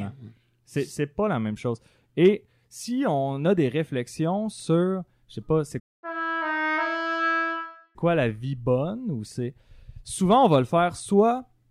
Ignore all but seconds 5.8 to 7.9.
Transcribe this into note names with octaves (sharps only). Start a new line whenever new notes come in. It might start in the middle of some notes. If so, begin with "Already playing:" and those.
E4
D#4
E4